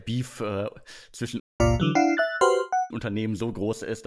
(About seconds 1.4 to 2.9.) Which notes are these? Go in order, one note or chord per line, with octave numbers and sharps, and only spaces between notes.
G1 C#2 A#2 F4 D5 F5
D3 E3 F#3
D4 E4 F5 F#5 C7
E5 F#6 A6
F#4 G4 B4 C5 C6 F6
F#5